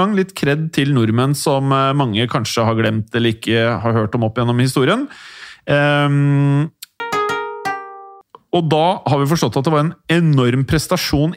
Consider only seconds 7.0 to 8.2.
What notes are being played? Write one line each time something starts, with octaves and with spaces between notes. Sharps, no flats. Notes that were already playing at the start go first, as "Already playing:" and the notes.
Already playing: A#4
G#4
A#4
G4